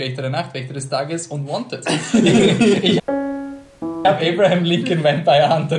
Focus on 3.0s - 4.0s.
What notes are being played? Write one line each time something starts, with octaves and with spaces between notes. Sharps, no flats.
C#4
E3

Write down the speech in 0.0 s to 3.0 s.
Wächter der Nacht, Wächter des Tages und Wanted. ich